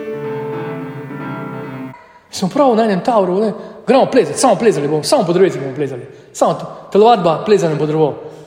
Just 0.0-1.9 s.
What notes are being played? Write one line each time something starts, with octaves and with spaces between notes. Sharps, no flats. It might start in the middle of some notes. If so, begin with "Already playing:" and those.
Already playing: A3 D4
D3
C3
D3
C3 E3
D3
C3
D3
D3 G3
C3 E3
D3
D3
C3
C3
C3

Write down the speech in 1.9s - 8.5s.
Smo prav na enem tavru, ne, gremo plezati, samo plezali bomo, samo po drevesih bomo plezali, samo telovadba, plezanje po drevo.